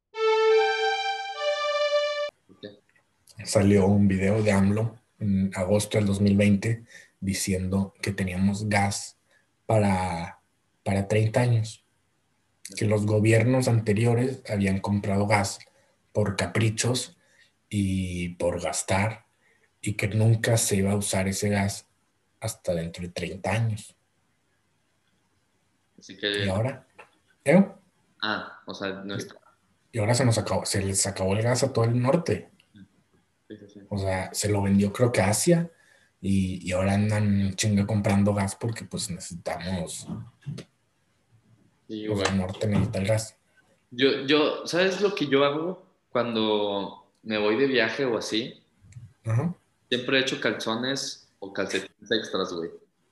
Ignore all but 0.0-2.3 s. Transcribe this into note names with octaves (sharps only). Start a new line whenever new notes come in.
A4
G5
D5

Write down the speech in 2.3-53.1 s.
¿Por qué? salió un video de AMLO en agosto del 2020 diciendo que teníamos gas para, para 30 años, que los gobiernos anteriores habían comprado gas por caprichos y por gastar y que nunca se iba a usar ese gas hasta dentro de 30 años. Así Y que, ahora, ¿eh? ah, o sea, no está. y ahora se nos acabó, se les acabó el gas a todo el norte. Sí, sí, sí. O sea, se lo vendió creo que a Asia y, y ahora andan chinga comprando gas porque pues necesitamos, Sí, sea, el norte necesita el gas. Yo, yo, ¿sabes lo que yo hago cuando me voy de viaje o así? Ajá. Siempre he hecho calzones o calcetines extras, güey.